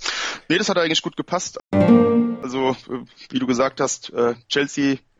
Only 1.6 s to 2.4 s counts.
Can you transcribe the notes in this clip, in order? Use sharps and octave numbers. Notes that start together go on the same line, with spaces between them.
G2
F3
A#3